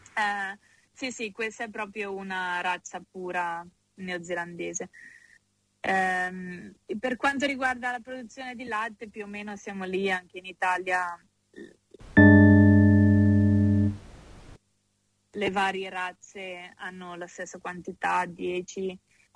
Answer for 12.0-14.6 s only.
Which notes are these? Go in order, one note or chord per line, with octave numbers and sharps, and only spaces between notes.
G2 G#3 D4 A6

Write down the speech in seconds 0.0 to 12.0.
Eh, sì, sì, questa è proprio una razza pura neozelandese. Eh, per quanto riguarda la produzione di latte, più o meno siamo lì anche in Italia